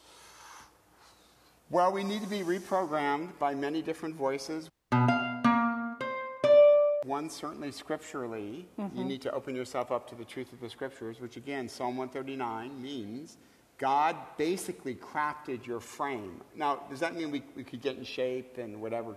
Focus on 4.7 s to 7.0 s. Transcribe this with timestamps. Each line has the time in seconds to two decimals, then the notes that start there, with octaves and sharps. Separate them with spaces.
4.92 B2
5.08 F5
5.44 A#3
6.01 C5
6.44 D5